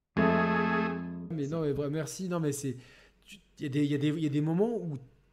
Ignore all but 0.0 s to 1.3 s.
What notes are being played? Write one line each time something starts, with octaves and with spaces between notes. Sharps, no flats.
F2 G#3 A3 G#4 A4 E5